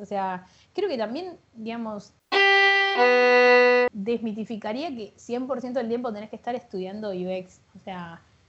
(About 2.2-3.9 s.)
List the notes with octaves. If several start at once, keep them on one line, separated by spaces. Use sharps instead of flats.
G4
B3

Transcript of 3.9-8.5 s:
desmitificaría que 100% del tiempo tenés que estar estudiando UX. O sea,